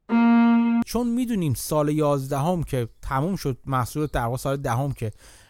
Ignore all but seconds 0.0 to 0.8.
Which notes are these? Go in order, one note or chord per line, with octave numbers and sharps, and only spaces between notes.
A#3